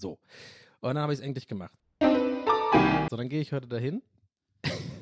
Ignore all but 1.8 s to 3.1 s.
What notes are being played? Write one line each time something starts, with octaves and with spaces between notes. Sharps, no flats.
C4 D4 D#4
B4
A4 A#5 D6
C2 D#3 A#3 G4 G#5 B5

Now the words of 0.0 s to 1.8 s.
So. Und dann habe ich es endlich gemacht.